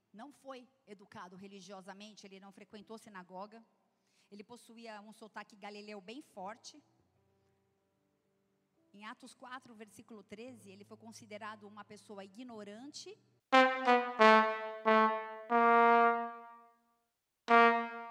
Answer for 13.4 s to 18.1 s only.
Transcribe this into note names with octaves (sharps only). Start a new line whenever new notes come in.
C4
B3
A3
A3
A#3
A#3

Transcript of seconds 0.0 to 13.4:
não foi educado religiosamente, ele não frequentou sinagoga, ele possuía um sotaque galileu bem forte. Em Atos 4, versículo 13, ele foi considerado uma pessoa ignorante